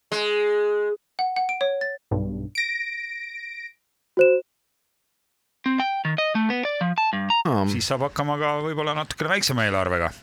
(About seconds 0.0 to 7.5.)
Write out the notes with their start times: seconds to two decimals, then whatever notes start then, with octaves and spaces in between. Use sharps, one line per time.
0.12 G#3
1.19 F#5
1.36 F#5
1.49 D7
1.61 C#5
1.81 A6
2.11 B1 G2
2.55 A#6 D7
4.17 F#4 C5 E7
5.66 C4
5.80 G5
6.05 D#3
6.18 D#5
6.35 A3
6.50 B3
6.65 D5
6.81 F3
6.98 A5
7.13 G2
7.30 A#5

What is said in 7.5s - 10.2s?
saab, siis saab hakkama ka võib-olla natukene väiksema eelarvega.